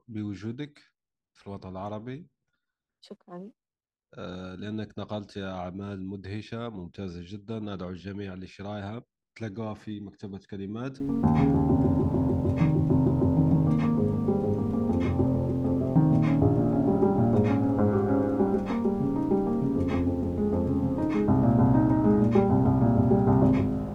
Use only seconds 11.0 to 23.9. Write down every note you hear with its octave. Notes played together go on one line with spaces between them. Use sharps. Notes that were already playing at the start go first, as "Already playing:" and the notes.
Already playing: C#3
A#3
D#2
C#3
D#2
F1
F1
F1
F1
F1
F1
D#3
F1
F1
F1
F1
D#3
D#3
A#3
A#3
G#2
A#3
G3
G#2
A#3
A#3
F2
F1
F1
F2
F1
F2
C3
D#3
A#2
C#4
A#1
A#2
C#4
G3
G3
A#2
G#2
C#4
C#4
G#2
G4
C#4
C#4
G3
G3
A#3
G3
C#3
D#4
G3
A#3
C#3
F2
F2
F2
F2
G#3
F2
C#3
C#3
D#4
G#3
C2
A#2
C2
D#4
D#4
G#3
A#2
G3
C2
C2
A#2
C2
G3
C2
G#1
G#1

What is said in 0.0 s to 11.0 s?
بوجودك في الوطن العربي. شكرا. آه، لأنك نقلت أعمال مدهشة ممتازة جدا. ندعو الجميع لشرائها. تلقاها في مكتبة كلمات